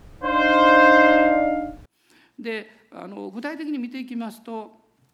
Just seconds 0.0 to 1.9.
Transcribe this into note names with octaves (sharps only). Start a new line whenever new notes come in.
D4 D#4 C5 F5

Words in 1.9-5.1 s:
であの具体的に見ていきますと、